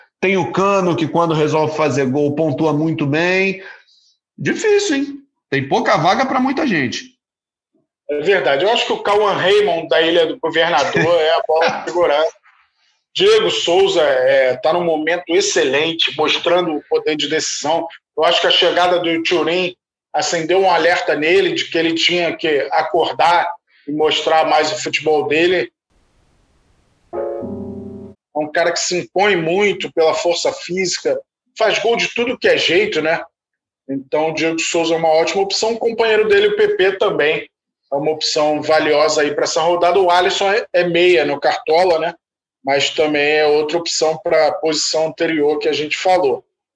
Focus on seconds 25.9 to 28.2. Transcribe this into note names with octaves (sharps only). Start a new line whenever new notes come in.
F4 G#4 A4 B4 C#5 D5
F#2 B2 G3 G#3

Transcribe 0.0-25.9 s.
tem o Cano que quando resolve fazer gol pontua muito bem. Difícil, hein? Tem pouca vaga para muita gente. É verdade. Eu acho que o Cauan Raymond da Ilha do Governador é a bola figurante. Diego Souza está é, tá num momento excelente, mostrando o poder de decisão. Eu acho que a chegada do Turin acendeu um alerta nele de que ele tinha que acordar e mostrar mais o futebol dele.